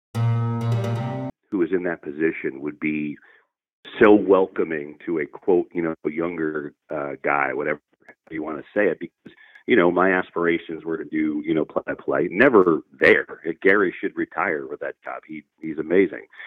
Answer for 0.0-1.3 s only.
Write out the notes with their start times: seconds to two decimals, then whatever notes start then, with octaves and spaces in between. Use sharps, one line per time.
0.15 A#2
0.61 A#2
0.72 G3
0.84 A#2
0.96 C3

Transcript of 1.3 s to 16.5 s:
who is in that position would be so welcoming to a quote, you know, younger uh, guy, whatever you want to say it, because you know my aspirations were to do, you know, play play. Never there. Gary should retire with that job. He he's amazing,